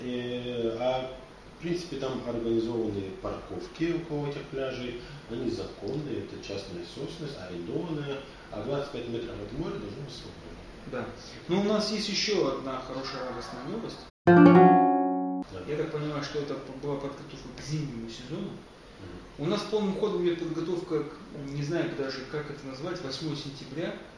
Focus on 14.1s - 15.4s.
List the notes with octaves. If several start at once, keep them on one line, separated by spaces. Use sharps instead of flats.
F3
D4
C#4
F#3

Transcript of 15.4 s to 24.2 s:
Да. Я так понимаю, что это была подготовка к зимнему сезону. У нас полным ходом идет подготовка, к, не знаю даже, как это назвать, 8 сентября,